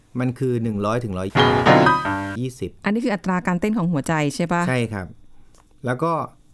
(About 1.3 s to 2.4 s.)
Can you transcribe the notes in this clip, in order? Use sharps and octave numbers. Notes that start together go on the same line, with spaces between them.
D1 F#2 B2 G#4 B5 G7
B2 D3 F#3 C4 D#4 F4
B5 D#6 G6
G2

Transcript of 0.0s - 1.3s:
มันคือ 100ถึง